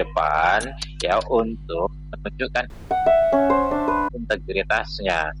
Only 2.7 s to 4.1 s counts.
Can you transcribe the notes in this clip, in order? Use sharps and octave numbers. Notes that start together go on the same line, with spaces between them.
F#5
E5
C#4
C5
D4
B4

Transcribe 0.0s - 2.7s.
depan ya untuk menunjukkan